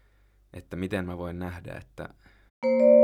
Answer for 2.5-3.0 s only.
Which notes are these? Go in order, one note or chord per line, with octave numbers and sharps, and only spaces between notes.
A#3 C5
D5